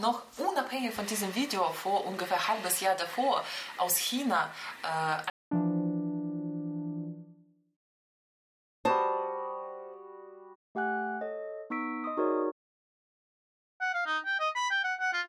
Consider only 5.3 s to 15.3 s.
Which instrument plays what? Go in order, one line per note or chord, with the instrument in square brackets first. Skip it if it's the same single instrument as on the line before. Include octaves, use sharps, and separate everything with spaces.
[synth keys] E3 F3 D4
[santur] G3 F#4 D#6 [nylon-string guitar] C5 A5
[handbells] A3 G4 F#5 G#5 F#6
A4 C#5 D#5
B3 D#4 C#6 E6 B6 D7
D#5 C6 D#6
D#4 F#4 G#4 A#4 C#5 D5
[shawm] F#5
F5
D#4
G5
D#5
B5
G5
F#5
F#5
F4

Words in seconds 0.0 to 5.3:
noch unabhängig von diesem Video vor ungefähr halbes Jahr davor aus China äh,